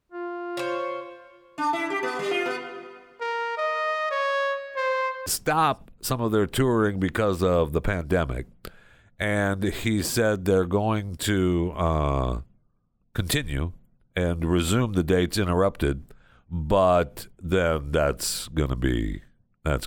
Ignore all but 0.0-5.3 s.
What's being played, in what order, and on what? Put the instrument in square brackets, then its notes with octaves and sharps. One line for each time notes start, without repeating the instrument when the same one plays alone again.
[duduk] F4
[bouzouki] C5 C#5
[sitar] D4
E4
G4
B3
G3
F4
B3
[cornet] A#4
D#5
C#5
C5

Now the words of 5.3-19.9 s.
stop some of their touring because of the pandemic. And he said they're going to uh, continue and resume the dates interrupted, but then that's going to be that's